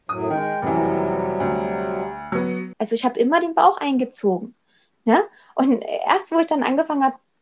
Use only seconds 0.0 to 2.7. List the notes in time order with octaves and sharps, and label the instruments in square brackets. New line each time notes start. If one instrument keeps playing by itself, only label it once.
[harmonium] F#2 A2 F#3 [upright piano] D#6
[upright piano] D#3 [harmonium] G#3 G5
[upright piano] F1 F#2 E3 [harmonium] C3 F#3 G3
[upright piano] D2
F#3 B3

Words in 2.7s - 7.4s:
Also ich habe immer den Bauch eingezogen. Ja? Und erst, wo ich dann angefangen habe,